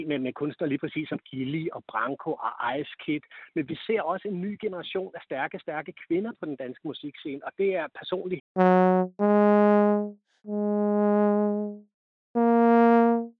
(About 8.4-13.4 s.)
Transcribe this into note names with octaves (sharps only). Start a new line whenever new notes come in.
F#3
G#3
G#3
A#3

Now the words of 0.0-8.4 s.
med, med kunstnere lige præcis som Gilly og Branko og Ice Kid. Men vi ser også en ny generation af stærke, stærke kvinder på den danske musikscene, og det er jeg personligt